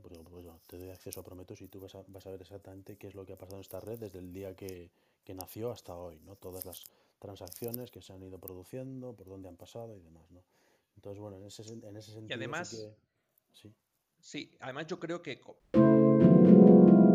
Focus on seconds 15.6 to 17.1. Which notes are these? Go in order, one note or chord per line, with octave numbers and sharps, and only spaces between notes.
C#3 A3 E4 C5
D#3 F3 F#3 B3 F4
F#3 G#3 B3
F4
E4